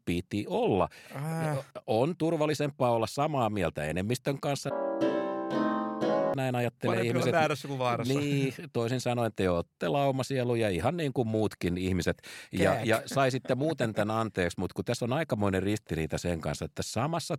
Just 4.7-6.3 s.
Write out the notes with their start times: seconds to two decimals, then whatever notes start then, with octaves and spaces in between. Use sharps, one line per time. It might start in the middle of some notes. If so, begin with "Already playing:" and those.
Already playing: G3 A#3 C#4 E4
5.01 G3 C4 E4 A4
5.50 A3 C4 D#4
6.01 E3 G#3 C#4 F#4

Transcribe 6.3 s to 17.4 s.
näin ajattelee Parempi ihmiset. väärässä kuin vaarassa. Niin, toisin sanoen te olette laumasieluja ihan niin kuin muutkin ihmiset. Ja, ja saisitte muuten tämän anteeksi, mutta kun tässä on aikamoinen ristiriita sen kanssa, että samassa